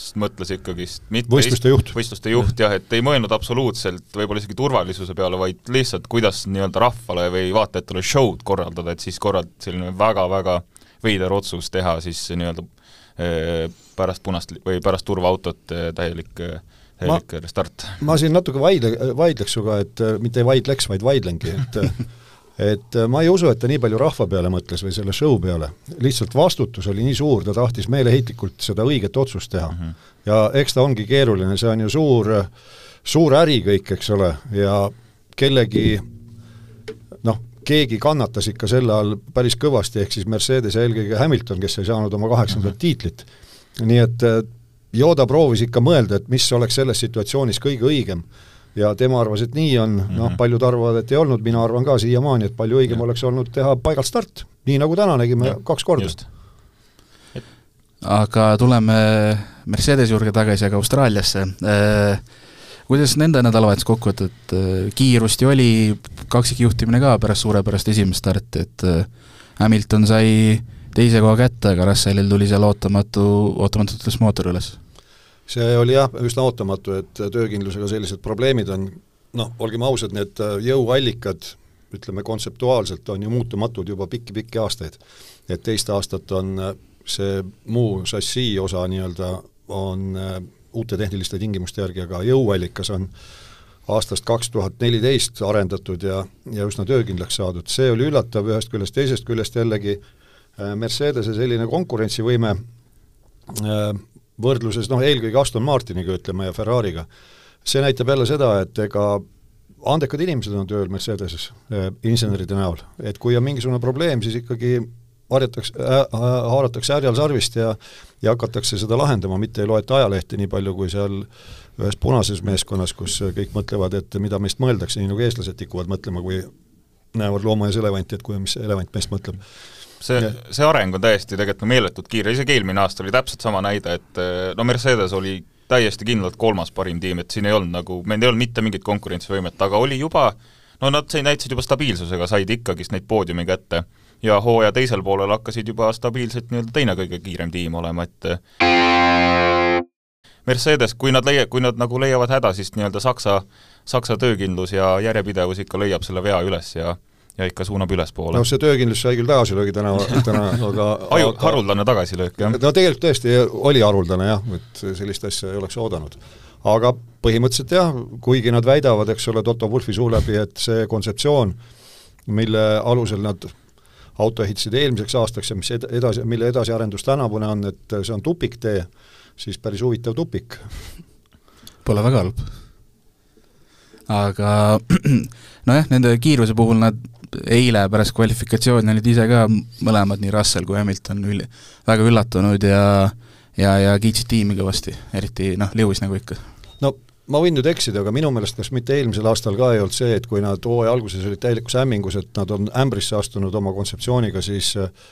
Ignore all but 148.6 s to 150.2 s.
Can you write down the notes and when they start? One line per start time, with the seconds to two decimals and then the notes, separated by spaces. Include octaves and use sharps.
148.61 C4 F4